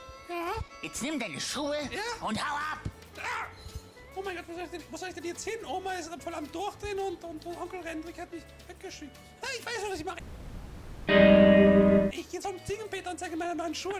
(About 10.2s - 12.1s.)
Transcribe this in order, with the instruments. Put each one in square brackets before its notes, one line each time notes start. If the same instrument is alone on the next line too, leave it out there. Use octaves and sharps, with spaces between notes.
[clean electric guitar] F2 G#3 D#4 [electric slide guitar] G3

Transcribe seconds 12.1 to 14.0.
Ich gehe zum Ziegenpeter und zeige meine neuen Schuhe.